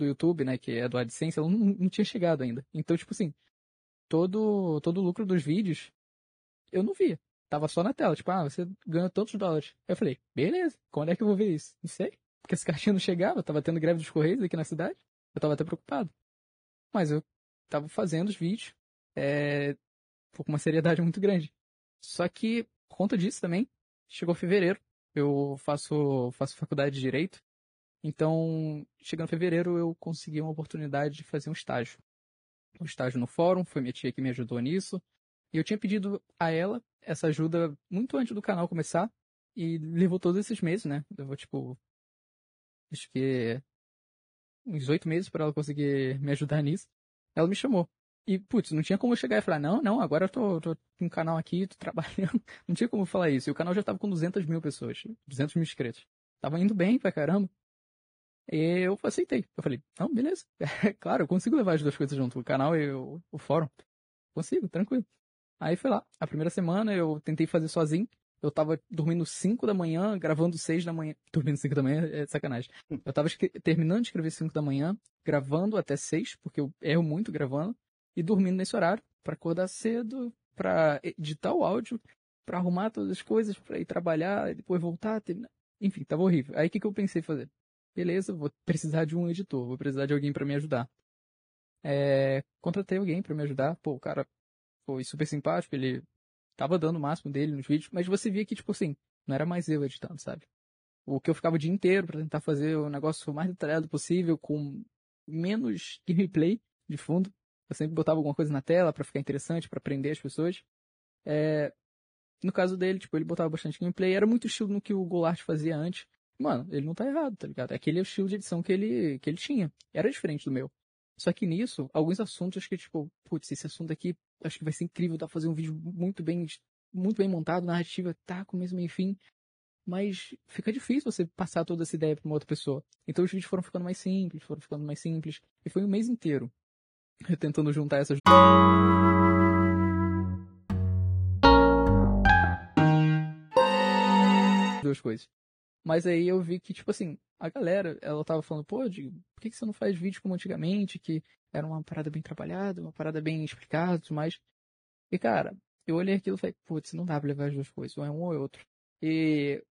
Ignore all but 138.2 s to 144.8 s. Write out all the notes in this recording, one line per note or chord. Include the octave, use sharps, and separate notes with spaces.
F#2 G#3 E4 C#5 B5 C#6 D#6
F#2
A#1 C#4 A#4
G1
F2 G5 G#5
D#3
G3 B3 A4 C5 C#5 A#5 B5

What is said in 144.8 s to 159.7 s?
duas coisas. Mas aí eu vi que, tipo assim, a galera, ela tava falando, pô, Diego, por que, que você não faz vídeo como antigamente, que era uma parada bem trabalhada, uma parada bem explicada e tudo mais. E cara, eu olhei aquilo e falei, putz, não dá pra levar as duas coisas, ou é um ou é outro. E,